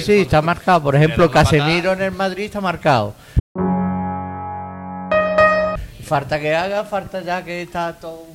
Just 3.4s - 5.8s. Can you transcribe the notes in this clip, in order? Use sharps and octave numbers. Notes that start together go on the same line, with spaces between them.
F#2 C#3 F#3
D#5
D#5